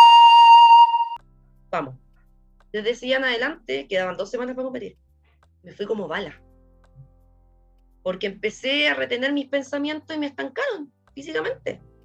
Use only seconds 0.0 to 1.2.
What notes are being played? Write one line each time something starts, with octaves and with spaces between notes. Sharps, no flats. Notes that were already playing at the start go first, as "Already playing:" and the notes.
Already playing: A#5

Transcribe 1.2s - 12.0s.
Vamos. Desde ese día en adelante, quedaban dos semanas para competir. Me fui como bala. Porque empecé a retener mis pensamientos y me estancaron físicamente.